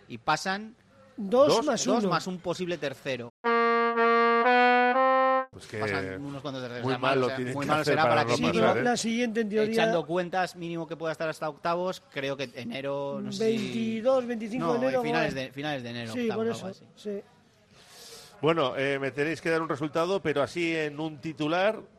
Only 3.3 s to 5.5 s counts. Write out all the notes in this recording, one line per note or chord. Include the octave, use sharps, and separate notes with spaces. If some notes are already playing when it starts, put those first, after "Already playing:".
A#3
A#3
B3
C4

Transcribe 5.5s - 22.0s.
Pues que pasan unos cuantos terceros. muy mal, o sea, muy que malo será para que pasar, ¿eh? la siguiente en teoría. Echando cuentas, mínimo que pueda estar hasta octavos, creo que enero, no sé si- 22, 25 No, de enero. finales va. de, finales de enero. Sí, por eso. Sí. Bueno, eh, me tenéis que dar un resultado, pero así en un titular.